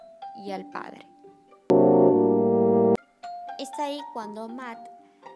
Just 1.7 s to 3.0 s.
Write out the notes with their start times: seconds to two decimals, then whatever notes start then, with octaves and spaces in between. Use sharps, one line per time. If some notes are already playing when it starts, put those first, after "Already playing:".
Already playing: C3 F#3 A#3 D4 F#4
2.09 A2 G3 A#3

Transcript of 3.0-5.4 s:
Es ahí cuando Matt